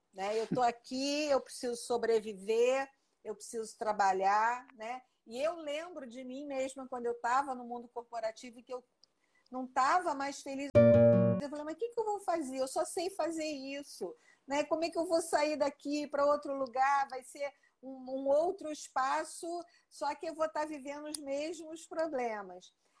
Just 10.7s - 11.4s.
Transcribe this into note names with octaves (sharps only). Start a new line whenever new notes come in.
A#2 D5
A#2
F#3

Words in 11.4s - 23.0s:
Eu falei, mas o que, que eu vou fazer? Eu só sei fazer isso. Né? Como é que eu vou sair daqui para outro lugar? Vai ser um, um outro espaço, só que eu vou estar tá vivendo os mesmos problemas